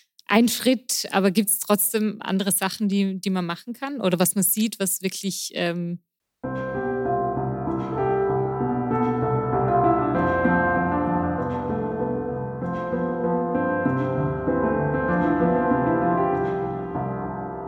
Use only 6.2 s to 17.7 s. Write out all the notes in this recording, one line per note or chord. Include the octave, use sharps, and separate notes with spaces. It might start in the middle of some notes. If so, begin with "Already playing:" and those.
C2 C4
B2 G4
C2 F4
C2
C2 E4
A4
C2 G4
C2
B2
B2 A4
C2 A4
C2 G4
F4
C2 E4
D4
F2 C4
F3 C4
F2 C4
D4
F2 D4
D4
C2 B3
C2 A3
A3
C2 B3
C2
F3 C4
F3 B3
F3 B3
G2 C4
C3 C4
D2
E3 C4
A3
D2
C4
F3 D4
E4
F3 B3
C4
C3 C4
E4
F3 F4
G4
C2
C2
C2
C2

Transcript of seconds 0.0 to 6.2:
ein Schritt, aber gibt es trotzdem andere Sachen, die, die man machen kann oder was man sieht, was wirklich ähm,